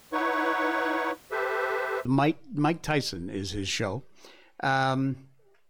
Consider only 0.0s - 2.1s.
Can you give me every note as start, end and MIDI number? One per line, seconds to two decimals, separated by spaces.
0.13 1.11 63
0.13 1.11 64
0.13 1.11 71
0.13 1.11 73
0.13 1.11 78
0.13 1.11 85
1.31 2.00 67
1.31 2.00 69
1.31 2.00 71
1.31 2.00 72
1.31 2.00 76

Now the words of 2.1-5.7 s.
Mike Mike Tyson is his show. Um,